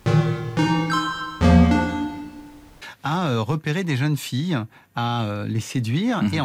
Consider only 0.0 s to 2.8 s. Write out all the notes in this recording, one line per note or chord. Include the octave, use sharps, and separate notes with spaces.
A#2 D#3
E3 D#4
C6 E6 G6
E2 F3 A#3
D4